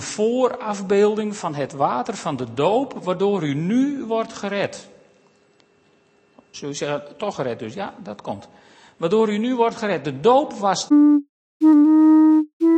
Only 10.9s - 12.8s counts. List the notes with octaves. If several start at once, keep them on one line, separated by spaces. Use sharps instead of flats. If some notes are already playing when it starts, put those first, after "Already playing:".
Already playing: D4
D#4
D4
D#4
E4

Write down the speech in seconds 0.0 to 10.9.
voorafbeelding van het water van de doop, waardoor u nu wordt gered. Zul je zeggen, toch gered dus? Ja, dat komt. Waardoor u nu wordt gered. De doop was